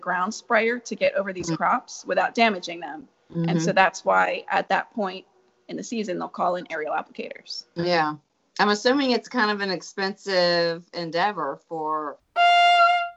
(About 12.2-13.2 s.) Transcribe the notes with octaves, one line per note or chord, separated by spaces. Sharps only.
F5